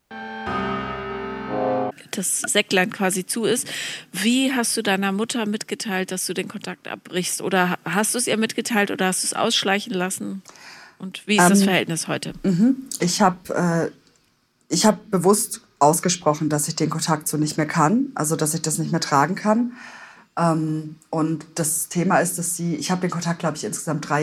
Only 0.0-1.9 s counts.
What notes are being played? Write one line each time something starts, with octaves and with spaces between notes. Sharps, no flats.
A3 G5
C2 D#6
G#3
A3
G#2 C3